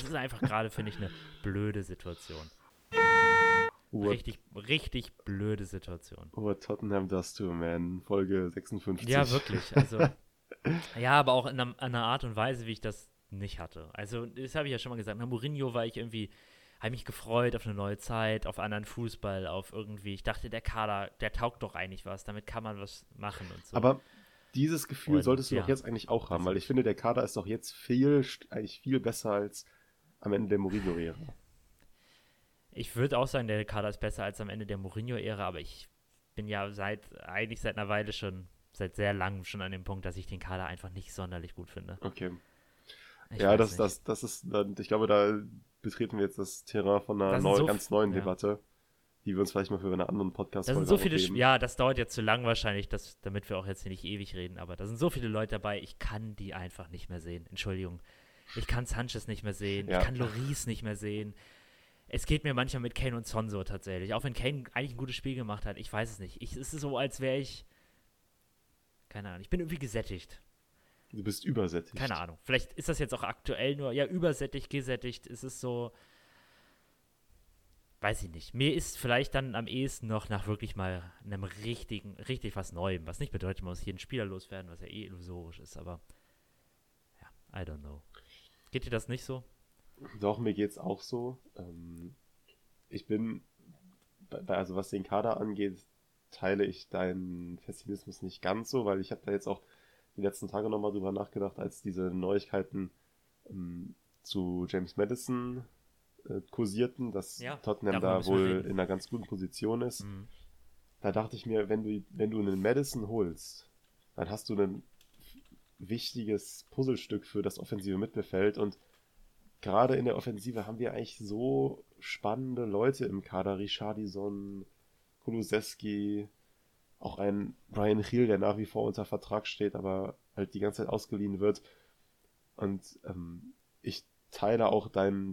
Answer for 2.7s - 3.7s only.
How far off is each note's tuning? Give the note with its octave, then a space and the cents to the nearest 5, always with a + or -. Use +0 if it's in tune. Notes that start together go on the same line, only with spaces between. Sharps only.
A#4 -35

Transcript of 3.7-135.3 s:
What, richtig, richtig blöde Situation. What Tottenham does to man, Folge 56. Ja, wirklich. Also, ja, aber auch in einer, einer, Art und Weise, wie ich das nicht hatte. Also, das habe ich ja schon mal gesagt. Nach Mourinho war ich irgendwie, habe mich gefreut auf eine neue Zeit, auf anderen Fußball, auf irgendwie, ich dachte, der Kader, der taugt doch eigentlich was, damit kann man was machen und so. Aber dieses Gefühl und, solltest du ja. doch jetzt eigentlich auch haben, weil ich finde, der Kader ist doch jetzt viel, eigentlich viel besser als am Ende der Mourinho-Ära. Ich würde auch sagen, der Kader ist besser als am Ende der Mourinho-Ära, aber ich bin ja seit, eigentlich seit einer Weile schon, seit sehr langem schon an dem Punkt, dass ich den Kader einfach nicht sonderlich gut finde. Okay. Ich ja, das, das, das ist, ich glaube, da betreten wir jetzt das Terrain von einer neu, so ganz neuen ja. Debatte, die wir uns vielleicht mal für eine anderen podcast Da sind so viele, ja, das dauert jetzt zu lang wahrscheinlich, dass, damit wir auch jetzt hier nicht ewig reden, aber da sind so viele Leute dabei, ich kann die einfach nicht mehr sehen. Entschuldigung. Ich kann Sanchez nicht mehr sehen, ja. ich kann Loris nicht mehr sehen es geht mir manchmal mit Kane und Son so tatsächlich. Auch wenn Kane eigentlich ein gutes Spiel gemacht hat, ich weiß es nicht. Ich, es ist so, als wäre ich. Keine Ahnung, ich bin irgendwie gesättigt. Du bist übersättigt. Keine Ahnung. Vielleicht ist das jetzt auch aktuell nur, ja, übersättigt, gesättigt. Es ist so. weiß ich nicht. Mir ist vielleicht dann am ehesten noch nach wirklich mal einem richtigen, richtig was Neuem, was nicht bedeutet, man muss hier einen Spieler loswerden, was ja eh illusorisch ist, aber ja, I don't know. Geht dir das nicht so? Doch, mir geht's auch so. Ähm, ich bin, also was den Kader angeht, teile ich deinen Pessimismus nicht ganz so, weil ich habe da jetzt auch die letzten Tage nochmal drüber nachgedacht, als diese Neuigkeiten ähm, zu James Madison äh, kursierten, dass ja, Tottenham da wohl in einer ganz guten Position ist. Mhm. Da dachte ich mir, wenn du, wenn du einen Madison holst, dann hast du ein wichtiges Puzzlestück für das offensive Mittelfeld und gerade in der Offensive haben wir eigentlich so spannende Leute im Kader. Richardison, Kulusewski, auch ein Brian Hill, der nach wie vor unter Vertrag steht, aber halt die ganze Zeit ausgeliehen wird. Und ähm, ich teile auch dein,